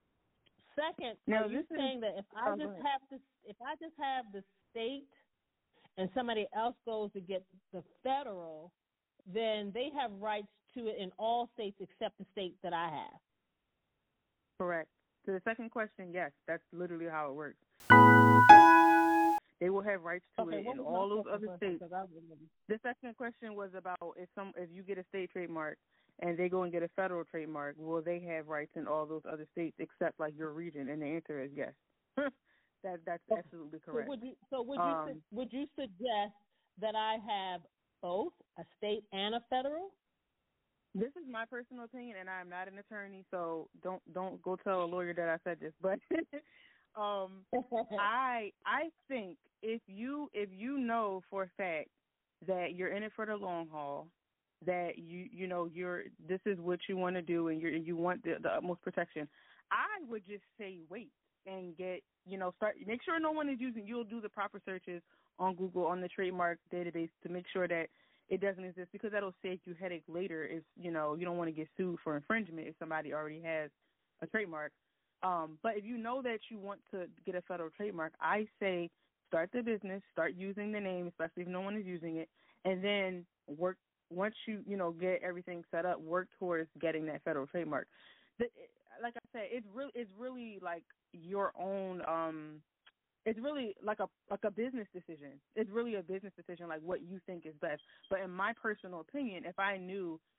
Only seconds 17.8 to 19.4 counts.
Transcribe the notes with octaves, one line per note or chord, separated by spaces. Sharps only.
A2 B3 G#4 B5 F#6
E4 G#5